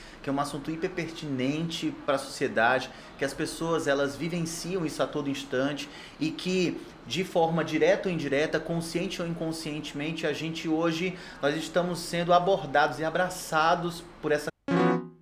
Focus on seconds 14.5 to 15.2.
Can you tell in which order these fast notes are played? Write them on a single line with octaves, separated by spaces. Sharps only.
C#4 F3 E3 F#4 B3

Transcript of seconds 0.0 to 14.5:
que é um assunto hiper pertinente para a sociedade, que as pessoas elas vivenciam isso a todo instante e que de forma direta ou indireta, consciente ou inconscientemente, a gente hoje nós estamos sendo abordados e abraçados por essa